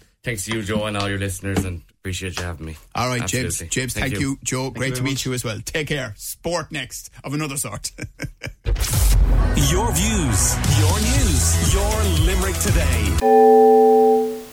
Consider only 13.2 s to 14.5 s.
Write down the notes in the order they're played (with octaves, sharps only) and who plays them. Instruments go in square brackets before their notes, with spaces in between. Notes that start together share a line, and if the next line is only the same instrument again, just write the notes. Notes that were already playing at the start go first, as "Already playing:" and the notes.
[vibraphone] B3 A4 C#5 G5